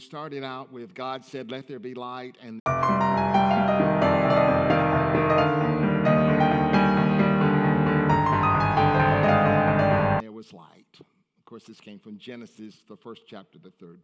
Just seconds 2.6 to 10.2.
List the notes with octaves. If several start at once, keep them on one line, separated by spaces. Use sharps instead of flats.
F1 D6
C6
G3
A#5
F2
G#5
G3 G5
F5
G3
D#5
D#3
F2 D5
F1
D5
D#5
F2
D#3 F5
F1
D#3
D#5
D3 F5
D#2
G3
D#2 D#5
D3
G5
D#2
G3 G#5
D#2
G3
D3
D#2
D3
G#1 A#5
C6
G2
D#6
G#1
G#5
D3 G5
C5
G#1
D5
G#3 D#5
F5
D3 D#5
G#1
D5
G2